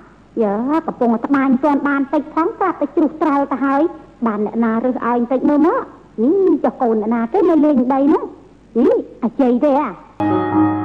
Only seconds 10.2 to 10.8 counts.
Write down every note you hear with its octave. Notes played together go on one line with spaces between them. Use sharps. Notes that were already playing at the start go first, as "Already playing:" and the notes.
Already playing: G#2 D#5 G#5
F#3
G#2